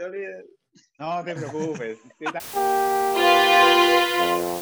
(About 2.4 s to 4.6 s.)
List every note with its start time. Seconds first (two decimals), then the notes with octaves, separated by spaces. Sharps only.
2.54 A#3 G4
3.16 F4 B4
4.18 F2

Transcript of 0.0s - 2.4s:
te olvides. No te preocupes. Está,